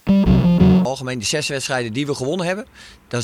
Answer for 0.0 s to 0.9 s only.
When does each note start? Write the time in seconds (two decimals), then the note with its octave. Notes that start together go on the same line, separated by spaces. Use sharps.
0.09 G3
0.26 C2 C3 F#3
0.43 F3
0.60 E2 C#3 F#3